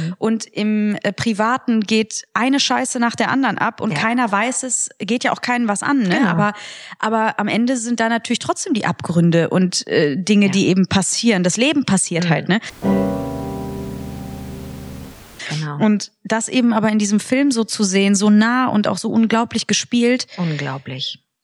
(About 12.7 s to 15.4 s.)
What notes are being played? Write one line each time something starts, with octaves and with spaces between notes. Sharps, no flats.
D#2 C3 G3 C#4 B4 E5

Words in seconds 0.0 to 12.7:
Und im äh, Privaten geht eine Scheiße nach der anderen ab und Ja. keiner weiß es, geht ja auch keinen was an. Ne? Genau. Aber, aber am Ende sind da natürlich trotzdem die Abgründe und äh, Dinge, die eben passieren. Das Leben passiert halt, ne?